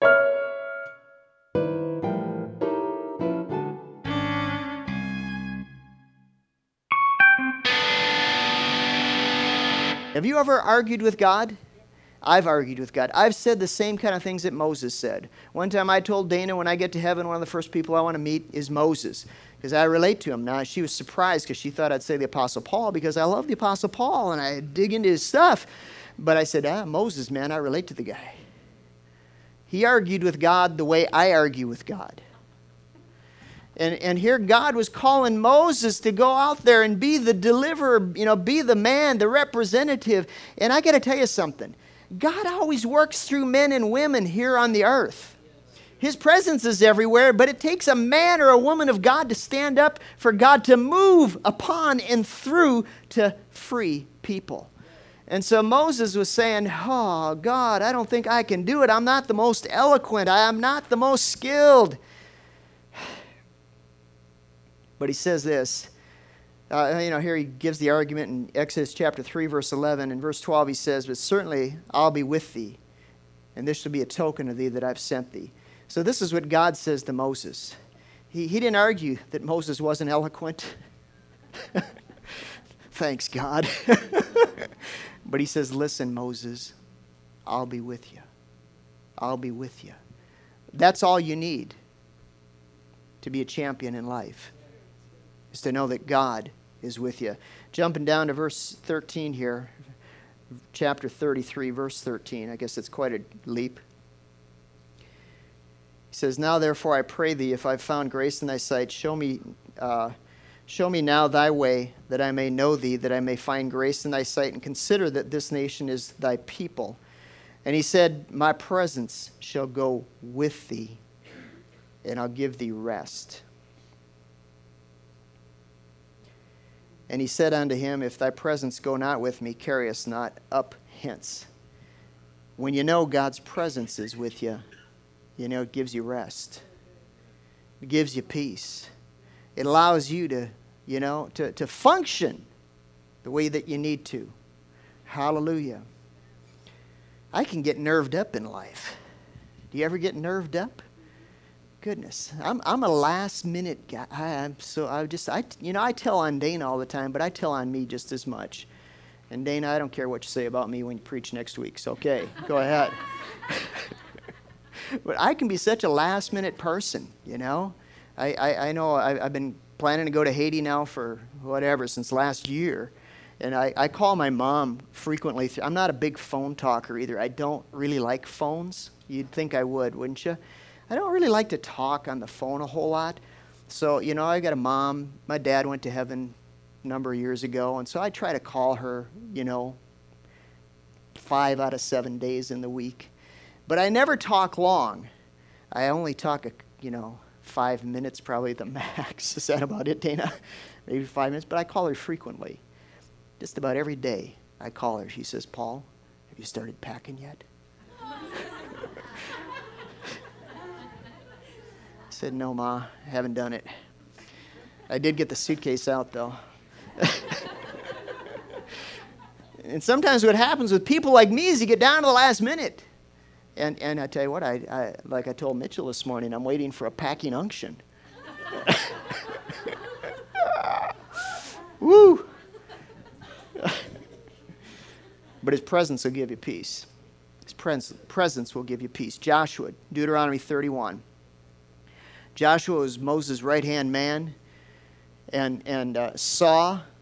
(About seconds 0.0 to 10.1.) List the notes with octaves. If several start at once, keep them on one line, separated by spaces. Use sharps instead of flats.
C#5 E5 F6
D#3 E4 B4 C5 D5
A2 E3 F3 G3 A#4 G5
D#4 E4 G4 A4 A#4 C#5
F3 C#4 E4 F4 B4
D3 G#3 F#4 A4 G#5 A5
G#1 C#4 D4
C2 G#5
C#6
G5
C4
B3 D4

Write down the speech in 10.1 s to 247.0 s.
Have you ever argued with God? I've argued with God. I've said the same kind of things that Moses said. One time I told Dana when I get to heaven, one of the first people I want to meet is Moses because I relate to him. Now, she was surprised because she thought I'd say the Apostle Paul because I love the Apostle Paul and I dig into his stuff. But I said, ah, Moses, man, I relate to the guy. He argued with God the way I argue with God. And, and here God was calling Moses to go out there and be the deliverer, you know, be the man, the representative. And I got to tell you something God always works through men and women here on the earth. His presence is everywhere, but it takes a man or a woman of God to stand up for God to move upon and through to free people. And so Moses was saying, Oh, God, I don't think I can do it. I'm not the most eloquent, I am not the most skilled. But he says this. Uh, you know, here he gives the argument in Exodus chapter 3, verse 11. In verse 12, he says, But certainly I'll be with thee, and this shall be a token of thee that I've sent thee. So this is what God says to Moses. He, he didn't argue that Moses wasn't eloquent. Thanks, God. but he says, Listen, Moses, I'll be with you. I'll be with you. That's all you need to be a champion in life, is to know that God is with you. Jumping down to verse 13 here, chapter 33, verse 13. I guess it's quite a leap. He says, Now therefore I pray thee, if I've found grace in thy sight, show me. Uh, Show me now thy way, that I may know thee, that I may find grace in thy sight, and consider that this nation is thy people. And he said, My presence shall go with thee, and I'll give thee rest. And he said unto him, If thy presence go not with me, carry us not up hence. When you know God's presence is with you, you know it gives you rest, it gives you peace it allows you to, you know, to, to function the way that you need to. Hallelujah. I can get nerved up in life. Do you ever get nerved up? Goodness, I'm, I'm a last minute guy. I, am so I just I you know I tell on Dana all the time, but I tell on me just as much. And Dana, I don't care what you say about me when you preach next week. So okay, go ahead. but I can be such a last minute person, you know. I, I, I know I, have been planning to go to Haiti now for whatever, since last year. And I, I call my mom frequently. I'm not a big phone talker either. I don't really like phones. You'd think I would, wouldn't you? I don't really like to talk on the phone a whole lot. So, you know, I got a mom. My dad went to heaven a number of years ago. And so I try to call her, you know, five out of seven days in the week. But I never talk long. I only talk, a, you know, five minutes, probably the max. Is that about it, Dana? Maybe five minutes. But I call her frequently. Just about every day I call her. She says, Paul, have you started packing yet? said, No, Ma, I haven't done it. I did get the suitcase out, though. and sometimes what happens with people like me is you get down to the last minute. And, and I tell you what, I, I, like I told Mitchell this morning, I'm waiting for a packing unction. Woo! but his presence will give you peace. His pres- presence will give you peace. Joshua, Deuteronomy 31. Joshua was Moses' right hand man and, and uh, saw